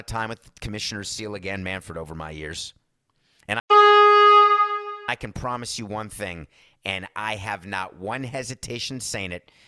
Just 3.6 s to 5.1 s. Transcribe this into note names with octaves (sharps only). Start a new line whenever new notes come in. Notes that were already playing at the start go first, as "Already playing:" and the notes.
G#4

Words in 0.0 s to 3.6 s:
of time with Commissioner Selig and, Manfred, over my years. And